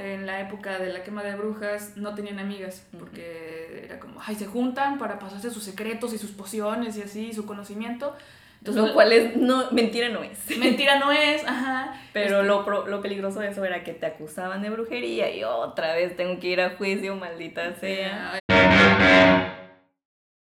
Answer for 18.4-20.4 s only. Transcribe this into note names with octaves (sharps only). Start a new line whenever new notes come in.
F#2
F#2
G2
F#2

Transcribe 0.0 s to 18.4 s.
en la época de la quema de brujas, no tenían amigas, porque era como, ay, se juntan para pasarse sus secretos y sus pociones y así, su conocimiento, lo cual es, no, mentira no es. Mentira no es, ajá. Pero este lo, lo peligroso de eso era que te acusaban de brujería y otra vez tengo que ir a juicio, maldita sea.